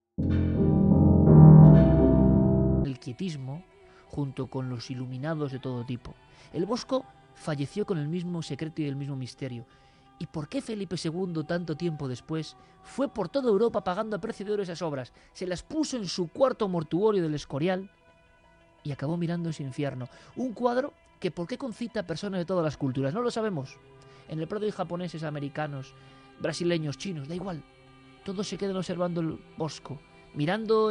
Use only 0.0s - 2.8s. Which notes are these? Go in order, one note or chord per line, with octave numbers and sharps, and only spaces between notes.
F1
D#2 D#3 G3
F1
D#2 D#3 G3
C2
C3 D#3 G3 C4
C2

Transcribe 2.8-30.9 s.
el quietismo, junto con los iluminados de todo tipo. El Bosco falleció con el mismo secreto y el mismo misterio. ¿Y por qué Felipe II, tanto tiempo después, fue por toda Europa pagando a precio de oro esas obras? Se las puso en su cuarto mortuorio del Escorial y acabó mirando ese infierno. Un cuadro que por qué concita a personas de todas las culturas, no lo sabemos. En el Prado hay japoneses, americanos, brasileños, chinos, da igual. Todos se quedan observando el bosco, mirando